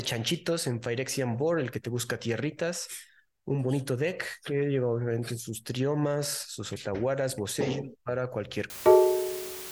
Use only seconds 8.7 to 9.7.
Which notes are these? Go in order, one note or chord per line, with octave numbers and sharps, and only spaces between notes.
F#4 G#4 A4 D#5 A5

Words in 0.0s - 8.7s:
chanchitos en Phyrexian Board, el que te busca tierritas, un bonito deck que lleva obviamente sus triomas, sus otaguaras, bocello para cualquier